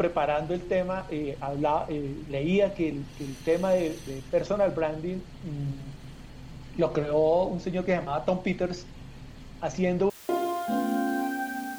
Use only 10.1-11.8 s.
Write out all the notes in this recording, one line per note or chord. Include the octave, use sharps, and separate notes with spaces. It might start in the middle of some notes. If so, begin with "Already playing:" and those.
F4
A3 B3 C#4 G5